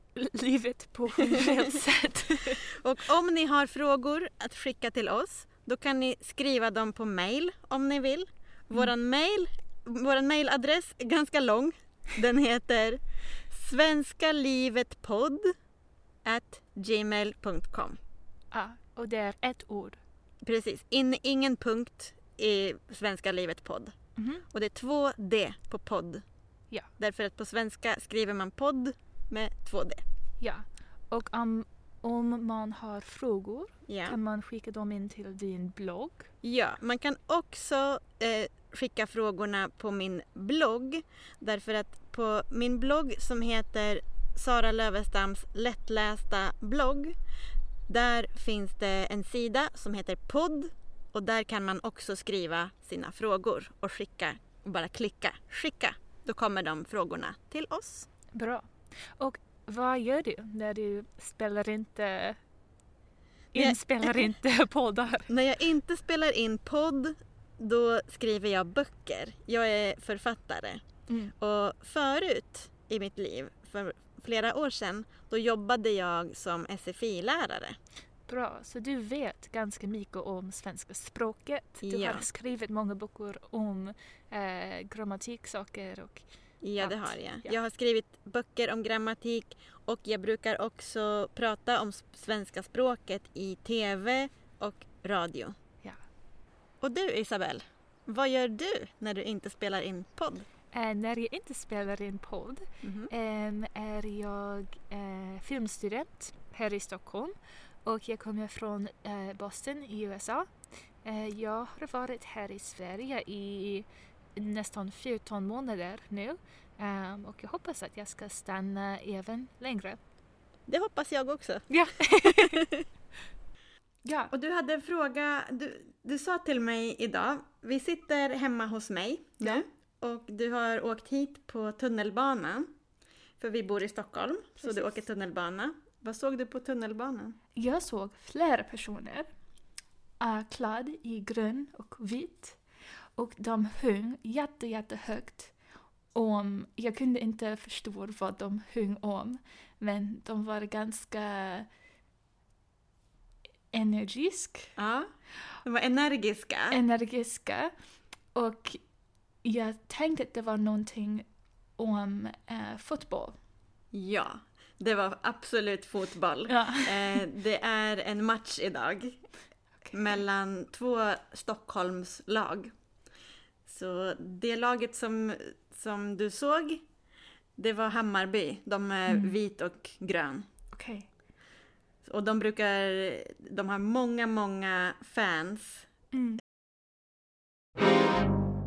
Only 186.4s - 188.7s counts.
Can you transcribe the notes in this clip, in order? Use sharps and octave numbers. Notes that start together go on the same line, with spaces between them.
E3 G3 G#3 C4 D#4 F4
G1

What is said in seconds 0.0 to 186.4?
livet på generellt sätt. Och om ni har frågor att skicka till oss då kan ni skriva dem på mail om ni vill. Våran mail, våran mailadress är ganska lång. Den heter svenskalivetpodd at gmail.com. ja, och det är ett ord. Precis, In, ingen punkt i Svenska livet podd. Mhm. Och det är två D på podd. Ja. Därför att på svenska skriver man podd med två D. Ja, och om, om man har frågor Ja. kan man skicka dem in till din blogg. Ja, man kan också eh, skicka frågorna på min blogg. Därför att på min blogg som heter Sara Lövestams lättlästa blogg. Där finns det en sida som heter podd. Och där kan man också skriva sina frågor och skicka. Och bara klicka skicka. Då kommer de frågorna till oss. Bra. Och vad gör du när du spelar inte inspelar inte poddar? När jag inte spelar in podd då skriver jag böcker. Jag är författare. Mm. Och förut i mitt liv, för flera år sedan, då jobbade jag som SFI-lärare. Bra, så du vet ganska mycket om svenska språket. Du Ja. har skrivit många böcker om eh, grammatiksaker och Ja, det har jag. Ja. Jag har skrivit böcker om grammatik och jag brukar också prata om svenska språket i TV och radio. Och du Isabel, vad gör du när du inte spelar in podd? Eh, när jag inte spelar in podd Mhm. Ehm, är jag eh, filmstudent här i Stockholm och jag kommer från eh, Boston i USA. Jag har varit här i Sverige i nästan 14 månader nu Ehm, och jag hoppas att jag ska stanna även längre. Det hoppas jag också. Ja. ja. Och du hade en fråga, du, du sa till mig idag, vi sitter hemma hos mig nu och du har åkt hit på tunnelbanan. För vi bor i Stockholm, så du Precis. åker tunnelbana. Vad såg du på tunnelbanan? Jag såg flera personer uh, klädd i grön och vitt och de sjöng jätte, jättehögt om, jag kunde inte förstå vad de sjöng om, men de var ganska energisk, Ja, de var energiska. energiska och jag tänkte att det var någonting om eh, fotboll. Ja, det var absolut fotboll. Ja. Eh, det är en match idag Okej. mellan två Stockholms lag. Så det laget som, som du såg, det var Hammarby. De är Mm. vit och grön. Okej. Och de brukar, de har många, många fans, Mm.